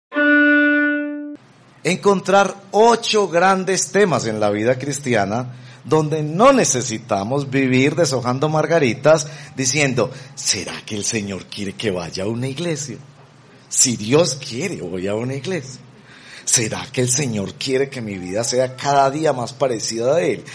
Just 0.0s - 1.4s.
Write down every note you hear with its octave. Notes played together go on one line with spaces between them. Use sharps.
D4